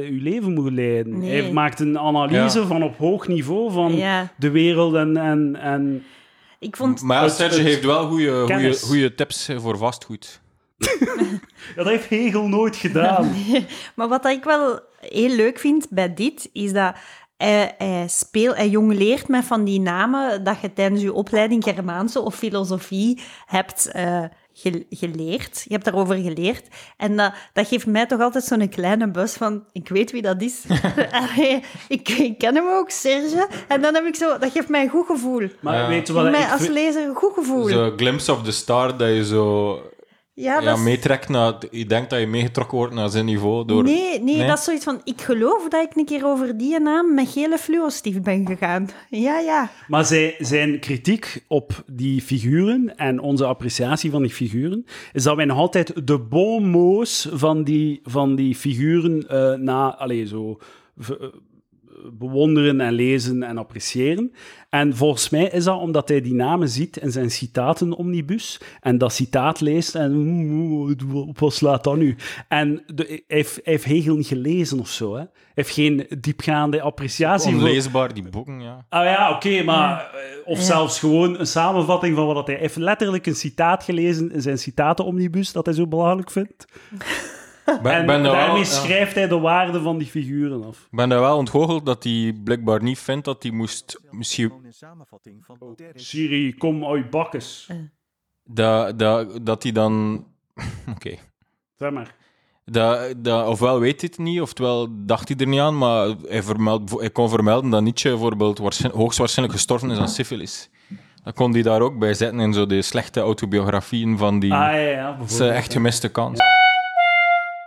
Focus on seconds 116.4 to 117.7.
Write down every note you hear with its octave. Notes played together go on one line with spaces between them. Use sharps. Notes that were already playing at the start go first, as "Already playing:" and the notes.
Already playing: F#5
F5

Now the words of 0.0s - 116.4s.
je leven moet leiden. Nee. Hij maakt een analyse Ja. van op hoog niveau van Ja. de wereld en, en, en Ik vond... Maar ja, Serge heeft wel goede tips voor vastgoed. Ja, dat heeft Hegel nooit gedaan. Maar wat ik wel heel leuk vind bij dit, is dat hij, hij, speelt, hij jongleert met van die namen dat je tijdens je opleiding Germaanse of filosofie hebt eh, ge- geleerd. Je hebt daarover geleerd. En dat, dat geeft mij toch altijd zo'n kleine bus van, ik weet wie dat is. Ik, ik ken hem ook, Serge. En dan heb ik zo, dat geeft mij een goed gevoel. Maar Ja. weet je Geeft wat mij ik als lezer een goed gevoel. Zo glimpse of the star, dat je zo ja, ja, meetrekt naar... Je denkt dat je meegetrokken wordt naar zijn niveau door... Nee, nee, Nee? dat is zoiets van, ik geloof dat ik een keer over die naam met gele fluostief ben gegaan. Ja, ja. Maar zij, zijn kritiek op die figuren en onze appreciatie van die figuren, is dat wij nog altijd de bon mots van die, van die figuren eh, na, allez, zo, v- bewonderen en lezen en appreciëren. En volgens mij is dat omdat hij die namen ziet in zijn citaten-omnibus en dat citaat leest en "Oeh, wat slaat dat nu? En de, hij, heeft, hij heeft Hegel niet gelezen of zo. Hè? Hij heeft geen diepgaande appreciatie voor... Onleesbaar, die boeken, ja. Ah ja, oké, maar... eh, Of zelfs gewoon een samenvatting van wat dat hij... Hij heeft letterlijk een citaat gelezen in zijn citaten-omnibus dat hij zo belangrijk vindt. Ben, En ben, daar daarmee wel, ja. schrijft hij de waarde van die figuren af. Ik ben daar wel ontgoocheld dat hij blijkbaar niet vindt dat hij moest... Misschien... Gewoon een samenvatting van moderne Siri, kom uit bakkes. Dat, dat, dat hij dan... Oké. Zeg maar. Dat, dat, ofwel weet hij het niet, oftewel dacht hij er niet aan, maar hij, vermeld, hij kon vermelden dat Nietzsche bijvoorbeeld waarschijn- hoogstwaarschijnlijk gestorven is aan syfilis. Dat kon hij daar ook bij zetten in zo de slechte autobiografieën van die... Ah ja, ja. dat is echt gemiste kans.